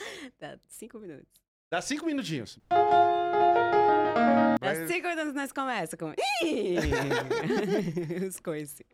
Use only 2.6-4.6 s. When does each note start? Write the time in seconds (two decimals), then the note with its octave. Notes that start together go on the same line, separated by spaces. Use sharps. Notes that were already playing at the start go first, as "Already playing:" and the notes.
2.71 F4
2.75 G#4
2.91 F4
3.33 G#4
3.40 F4
3.56 A#4
3.72 G#4
3.88 D#4
4.05 D#4
4.16 A#3
4.27 C#4
4.37 D#4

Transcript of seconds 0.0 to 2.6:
Dá cinco minutos. Dá cinco minutinhos.